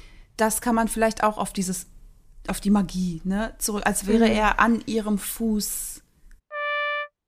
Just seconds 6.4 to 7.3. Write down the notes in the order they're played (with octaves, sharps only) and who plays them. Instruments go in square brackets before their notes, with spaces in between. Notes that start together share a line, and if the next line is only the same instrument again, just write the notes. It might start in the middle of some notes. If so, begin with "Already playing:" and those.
[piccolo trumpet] D5